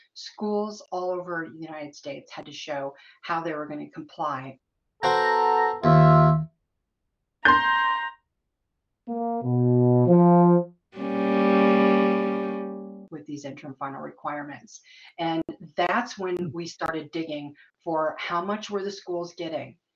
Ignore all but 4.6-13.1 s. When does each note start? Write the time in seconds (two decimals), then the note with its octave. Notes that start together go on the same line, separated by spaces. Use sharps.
5.03 B3 F#4 A4 C5 G5 A#5
5.84 D#2 F4 E5
7.45 A#5 C6 G6
9.08 A#3
9.43 B2
10.07 F3
10.97 G3 A#3 C#4